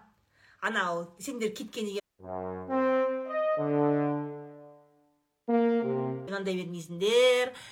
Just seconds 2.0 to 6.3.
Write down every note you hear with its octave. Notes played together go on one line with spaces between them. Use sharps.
F#2
C4
D#5
D3
A#3
C3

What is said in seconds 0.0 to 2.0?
анау сендер кеткенге